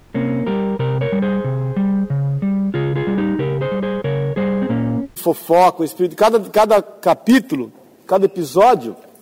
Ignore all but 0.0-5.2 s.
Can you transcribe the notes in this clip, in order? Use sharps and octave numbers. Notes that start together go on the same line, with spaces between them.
C3 A#3 C#4
G3 G4 A#4
C3 G4 A#4
A#4 C#5
G3
G#4 C5
C3
G3
C#3
G3
C#3 F4 G#4
F4 G#4
G3
D#4 G4
C#3 G4 A#4
G#4 C5
G3
G#4 C5
C#3 A#4 C#5
G3 G#4 C5
C4
A#2 A#3 C#4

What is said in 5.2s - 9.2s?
fofoca, um espírito. Cada, cada capítulo, cada episódio,